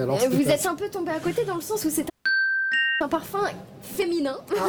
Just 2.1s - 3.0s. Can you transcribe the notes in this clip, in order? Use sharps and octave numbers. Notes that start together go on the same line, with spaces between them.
G6
A#6 F7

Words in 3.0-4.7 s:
un parfum féminin. Ah,